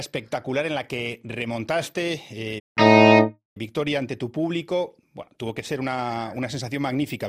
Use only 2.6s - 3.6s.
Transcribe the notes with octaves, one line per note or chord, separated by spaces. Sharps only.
A2 D#4